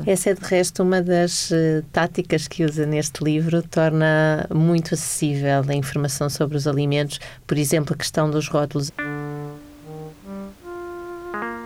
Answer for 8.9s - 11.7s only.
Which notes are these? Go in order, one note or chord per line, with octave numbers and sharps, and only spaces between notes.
D3 D4
D#3
G3
F4
G#3
A#3